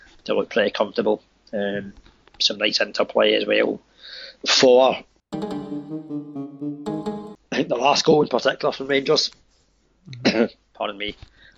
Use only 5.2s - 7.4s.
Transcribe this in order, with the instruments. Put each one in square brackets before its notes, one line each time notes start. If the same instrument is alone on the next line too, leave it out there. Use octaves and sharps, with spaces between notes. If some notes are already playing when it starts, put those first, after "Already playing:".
[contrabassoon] D#3 [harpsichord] G3
[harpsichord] G#3
[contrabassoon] D3 [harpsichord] G3
[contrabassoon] D3
D#3
D3
C#3
D3
[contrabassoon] D#3 [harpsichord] G#3
[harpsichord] G#3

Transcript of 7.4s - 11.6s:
I think the last goal in particular from Rangers. Mm-hmm. Pardon me.